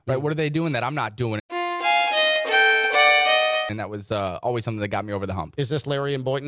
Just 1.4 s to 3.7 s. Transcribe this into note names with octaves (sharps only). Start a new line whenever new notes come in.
F4
F5 G#5
D#5
A4 G5
D5 F#5
D#5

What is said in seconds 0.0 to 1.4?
Right? What are they doing that I'm not doing?